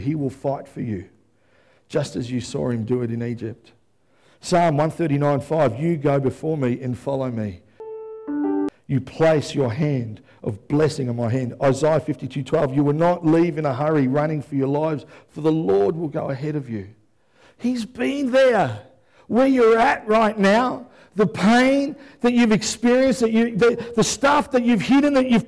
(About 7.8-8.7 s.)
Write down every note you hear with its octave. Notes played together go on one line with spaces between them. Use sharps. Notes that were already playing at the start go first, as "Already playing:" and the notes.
Already playing: A4
D4
G4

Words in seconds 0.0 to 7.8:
He will fight for you just as you saw him do it in Egypt. Psalm 139:5 You go before me and follow me.